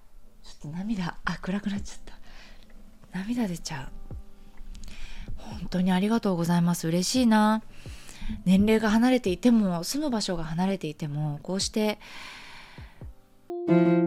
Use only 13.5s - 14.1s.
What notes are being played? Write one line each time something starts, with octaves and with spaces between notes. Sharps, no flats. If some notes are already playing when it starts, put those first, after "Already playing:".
Already playing: F4
F3 E4